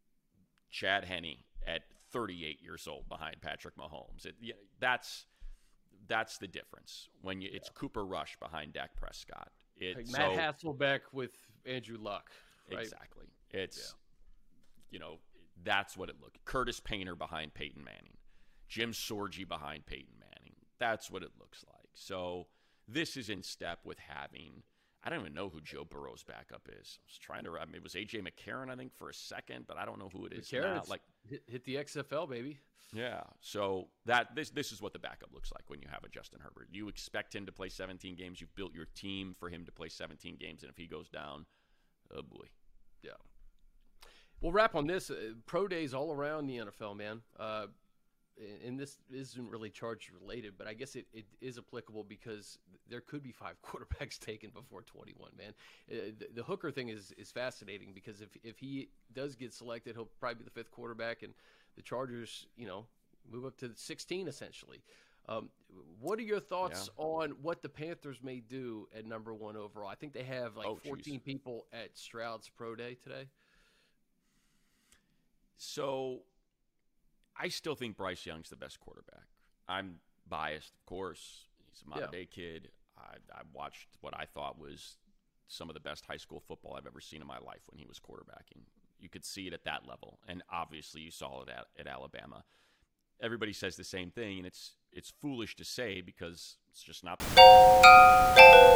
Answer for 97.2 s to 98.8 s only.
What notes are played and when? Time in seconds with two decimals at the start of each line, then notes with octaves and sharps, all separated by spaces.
97.37 C5 F#5 A#5
97.83 F#5 D#6 F6 D7 D#7
98.36 C5 F5 G5 A5
98.53 B4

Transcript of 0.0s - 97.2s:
Chad Henne at 38 years old behind Patrick Mahomes. It, that's that's the difference when you, it's Cooper Rush behind Dak Prescott. It, like Matt so, Hasselbeck with Andrew Luck. Right? Exactly. It's yeah. you know that's what it looked. Curtis Painter behind Peyton Manning, Jim Sorgi behind Peyton Manning. That's what it looks like. So this is in step with having. I don't even know who Joe Burrow's backup is. I was trying to. I mean, it was AJ McCarron, I think, for a second, but I don't know who it is McCarron, now. Like hit, hit, the XFL, baby. Yeah. So that this this is what the backup looks like when you have a Justin Herbert. You expect him to play 17 games. You've built your team for him to play 17 games, and if he goes down, oh boy. Yeah. We'll wrap on this. Uh, pro days all around the NFL, man. Uh, and this isn't really charge related, but I guess it, it is applicable because there could be five quarterbacks taken before 21, man. Uh, the, the, Hooker thing is, is fascinating because if, if he does get selected, he'll probably be the fifth quarterback, and the Chargers, you know, move up to 16 essentially. Um, what are your thoughts yeah. on what the Panthers may do at number one overall? I think they have like oh, 14 geez. people at Stroud's Pro Day today. So I still think Bryce Young's the best quarterback. I'm biased, of course. He's a modern yeah. day kid. I, I, watched what I thought was some of the best high school football I've ever seen in my life when he was quarterbacking. You could see it at that level, and obviously you saw it at, at Alabama. Everybody says the same thing, and it's it's foolish to say because it's just not